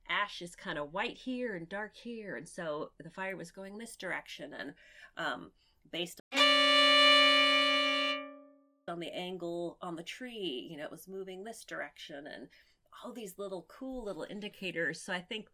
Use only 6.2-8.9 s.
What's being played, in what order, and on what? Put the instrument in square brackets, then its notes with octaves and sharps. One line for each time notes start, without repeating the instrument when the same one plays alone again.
[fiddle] C#4 D5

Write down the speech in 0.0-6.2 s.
ash is kind of white here and dark here and so the fire was going this direction and um, based